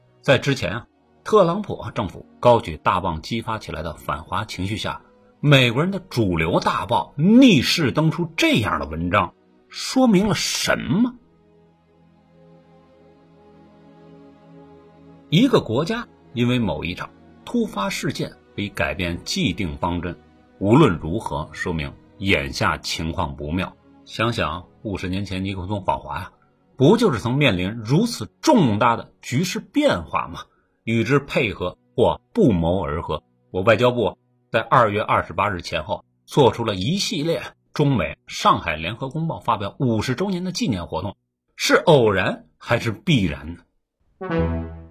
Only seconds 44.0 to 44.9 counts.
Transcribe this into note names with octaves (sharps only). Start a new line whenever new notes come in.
F#3
E3
E2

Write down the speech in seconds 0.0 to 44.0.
在之前啊，特朗普政府高举大棒激发起来的反华情绪下，美国人的主流大报逆势登出这样的文章，说明了什么？一个国家因为某一场突发事件可以改变既定方针。无论如何，说明眼下情况不妙。想想五十年前尼克松访华呀，不就是曾面临如此重大的局势变化吗？与之配合或不谋而合，我外交部在二月二十八日前后做出了一系列中美上海联合公报发表五十周年的纪念活动，是偶然还是必然呢？